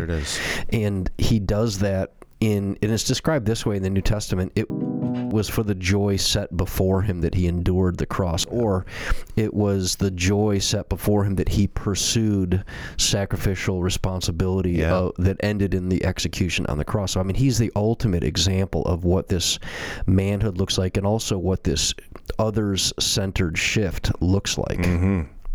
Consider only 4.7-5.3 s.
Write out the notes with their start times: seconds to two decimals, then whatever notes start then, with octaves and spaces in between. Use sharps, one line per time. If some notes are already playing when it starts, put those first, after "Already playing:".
Already playing: C3 D#3 G3
4.80 B3
5.02 B2